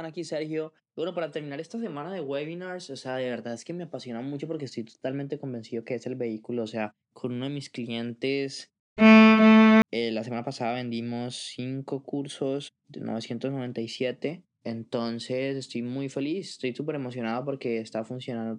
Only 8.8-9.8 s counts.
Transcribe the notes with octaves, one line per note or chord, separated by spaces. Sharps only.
A3
A3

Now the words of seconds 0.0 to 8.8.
Aquí Sergio. Bueno, para terminar esta semana de webinars, o sea, de verdad es que me apasiona mucho porque estoy totalmente convencido que es el vehículo. O sea, con uno de mis clientes,